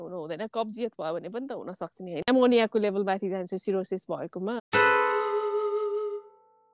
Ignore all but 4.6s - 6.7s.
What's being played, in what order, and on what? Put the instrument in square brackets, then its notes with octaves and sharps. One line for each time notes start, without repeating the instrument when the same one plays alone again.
[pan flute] G#4 [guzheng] A4 B4 C5